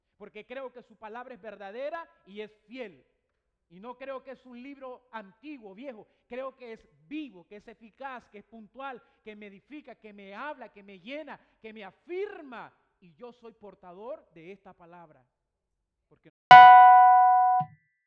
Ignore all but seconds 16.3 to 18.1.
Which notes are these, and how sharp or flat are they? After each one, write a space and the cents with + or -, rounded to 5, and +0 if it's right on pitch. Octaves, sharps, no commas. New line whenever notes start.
F#5 +0 B5 +0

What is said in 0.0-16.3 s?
Porque creo que su palabra es verdadera y es fiel. Y no creo que es un libro antiguo, viejo. Creo que es vivo, que es eficaz, que es puntual, que me edifica, que me habla, que me llena, que me afirma. Y yo soy portador de esta palabra. Porque